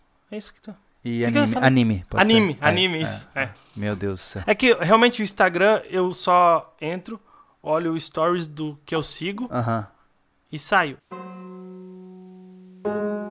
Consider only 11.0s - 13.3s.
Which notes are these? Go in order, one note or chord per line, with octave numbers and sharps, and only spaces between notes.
F#3 C5
G#3 F#4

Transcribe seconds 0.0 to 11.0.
É isso que tá. E que anime. falar? Anime, pode anime, ser. É, anime, é. isso. É. Meu Deus do céu. É que realmente o Instagram eu só entro, olho o stories do que eu sigo Aham. E saio.